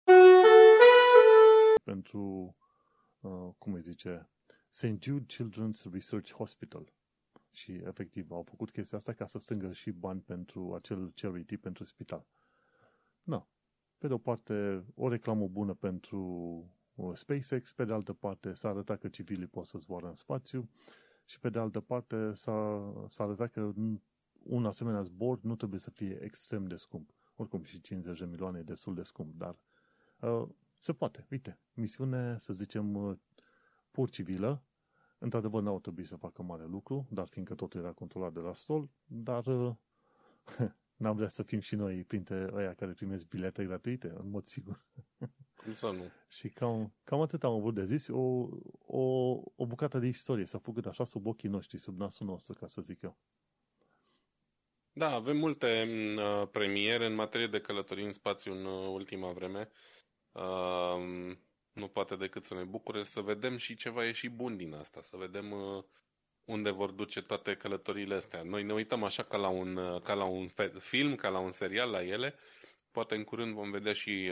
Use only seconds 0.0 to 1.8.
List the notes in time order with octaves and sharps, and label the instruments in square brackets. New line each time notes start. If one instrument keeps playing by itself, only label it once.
[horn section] F#4
A4
B4
A4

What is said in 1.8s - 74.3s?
pentru, uh, cum îi zice, St. Jude Children's Research Hospital și efectiv au făcut chestia asta ca să strângă și bani pentru acel charity, pentru spital. Na. Pe de o parte, o reclamă bună pentru uh, SpaceX, pe de altă parte, s-a arătat că civilii pot să zboară în spațiu și pe de altă parte s-a, s-a arătat că un asemenea zbor nu trebuie să fie extrem de scump. Oricum și 50 de milioane e destul de scump, dar uh, se poate. Uite, misiune, să zicem, uh, pur civilă, într-adevăr n-au trebuit să facă mare lucru, dar fiindcă totul era controlat de la sol, dar uh, n-am vrea să fim și noi printre ăia care primesc bilete gratuite, în mod sigur. Cum să nu? și cam, cam atât am avut de zis, o, o, o bucată de istorie s-a făcut așa sub ochii noștri, sub nasul nostru, ca să zic eu. Da, avem multe uh, premiere în materie de călătorii în spațiu în uh, ultima vreme. Uh, nu poate decât să ne bucure să vedem și ceva ieși bun din asta, să vedem uh, unde vor duce toate călătoriile astea. Noi ne uităm așa ca la un, uh, ca la un film, ca la un serial la ele. Poate în curând vom vedea și,